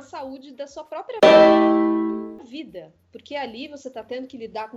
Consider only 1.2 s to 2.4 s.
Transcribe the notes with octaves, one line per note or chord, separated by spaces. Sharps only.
A3 E4 G4 D#5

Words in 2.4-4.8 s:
vida, porque ali você está tendo que lidar com